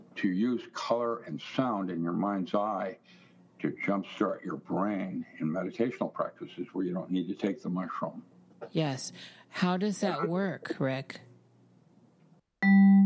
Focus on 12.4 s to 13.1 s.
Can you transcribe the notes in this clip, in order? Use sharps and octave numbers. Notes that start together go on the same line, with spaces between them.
G3